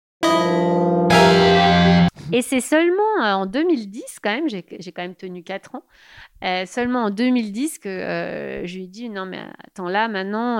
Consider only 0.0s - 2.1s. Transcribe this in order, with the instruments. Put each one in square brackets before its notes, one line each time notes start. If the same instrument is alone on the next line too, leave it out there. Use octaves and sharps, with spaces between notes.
[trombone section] G2 D#3 F3 [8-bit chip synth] E4 D#5
[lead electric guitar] F2 F5 [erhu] G4 [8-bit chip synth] A#4 E5 G#5